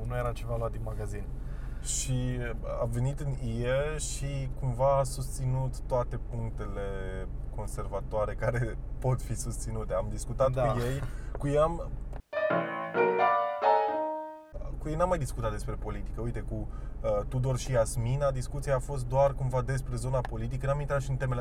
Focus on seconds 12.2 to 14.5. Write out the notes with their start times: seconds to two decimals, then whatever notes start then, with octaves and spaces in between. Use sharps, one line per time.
12.33 D5 D#5
12.50 A1
12.94 B1 A#3 F#4 A#4 A#5 D7
13.18 D5 F5 F#5 B5 D6
13.62 A4 C#5 D#5 F#5 G#5 A#5
13.88 D#4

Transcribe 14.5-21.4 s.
cu ei n-am mai discutat despre politică. Uite, cu uh, Tudor și Asmina, discuția a fost doar cumva despre zona politică, n-am intrat și în temele